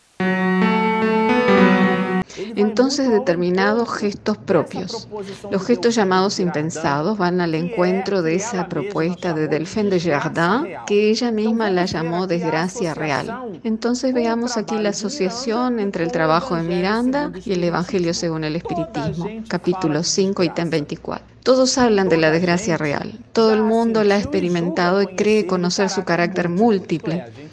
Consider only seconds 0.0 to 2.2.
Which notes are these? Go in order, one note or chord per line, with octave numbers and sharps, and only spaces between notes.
F#3
A3
A3
B3
G3
F#3
F#3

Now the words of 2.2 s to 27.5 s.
Entonces determinados gestos propios, los gestos llamados impensados, van al encuentro de esa propuesta de Delphine de Jardin, que ella misma la llamó desgracia real. Entonces veamos aquí la asociación entre el trabajo de Miranda y el Evangelio según el Espiritismo, capítulo 5, y 24. Todos hablan de la desgracia real. Todo el mundo la ha experimentado y cree conocer su carácter múltiple.